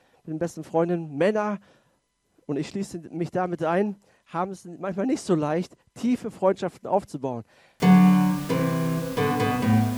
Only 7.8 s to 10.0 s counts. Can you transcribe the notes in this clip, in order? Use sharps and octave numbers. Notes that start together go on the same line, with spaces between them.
D3 F#3
C3 E3
B2 D3
B2
A2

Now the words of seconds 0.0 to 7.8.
mit den besten Freundinnen. Männer, und ich schließe mich damit ein, haben es manchmal nicht so leicht, tiefe Freundschaften aufzubauen.